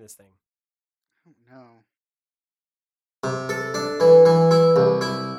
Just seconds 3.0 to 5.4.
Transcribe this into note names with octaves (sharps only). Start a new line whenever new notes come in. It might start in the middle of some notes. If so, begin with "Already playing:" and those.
C3
A4
D4
E3
E3
E4
C2
E4